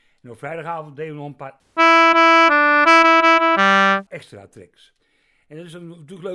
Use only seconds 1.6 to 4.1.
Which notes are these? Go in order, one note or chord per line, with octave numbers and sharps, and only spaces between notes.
E4
E4
D4
E4
E4
E4
E4
G3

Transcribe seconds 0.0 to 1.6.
En op vrijdagavond deden we nog een paar